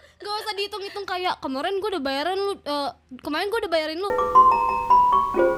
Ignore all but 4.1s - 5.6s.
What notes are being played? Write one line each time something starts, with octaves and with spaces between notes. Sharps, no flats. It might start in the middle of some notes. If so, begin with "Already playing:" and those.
Already playing: E4 G#4 B4
D6
C6
A#5
A#5
B5
C#6
C#4 F4 G#4 C5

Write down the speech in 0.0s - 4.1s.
nggak usah dihitung-hitung kayak kemarin gue udah bayarin lu eh, kemarin gue udah bayarin lu